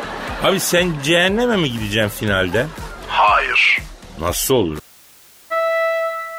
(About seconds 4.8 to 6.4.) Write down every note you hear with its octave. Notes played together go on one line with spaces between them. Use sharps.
E5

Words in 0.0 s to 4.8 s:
Abi sen cehenneme mi gideceksin finalde? Hayır. Nasıl olur?